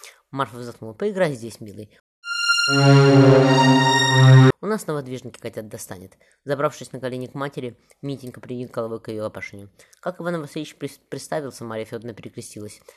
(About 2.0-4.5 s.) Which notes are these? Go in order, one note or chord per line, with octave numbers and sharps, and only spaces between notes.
F6
C#3
C3
A#5
A#6
C3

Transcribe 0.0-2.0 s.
Марфа вздохнула. «Поиграй здесь, милый.